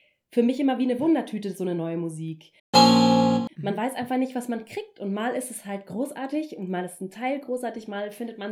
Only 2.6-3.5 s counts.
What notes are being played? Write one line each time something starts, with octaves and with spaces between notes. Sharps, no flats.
A#1 F3 C#4 G#5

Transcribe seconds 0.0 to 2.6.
für mich immer wie eine Wundertüte, so eine neue Musik.